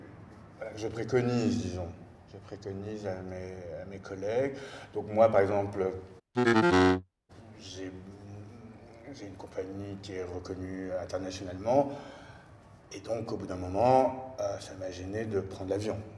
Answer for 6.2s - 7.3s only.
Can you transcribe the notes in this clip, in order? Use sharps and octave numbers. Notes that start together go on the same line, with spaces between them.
B2
A#2
A2
F3
F#2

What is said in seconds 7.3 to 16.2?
j'ai une compagnie qui est reconnue internationalement. Et donc, au bout d'un moment, euh, ça m'a gêné de prendre l'avion.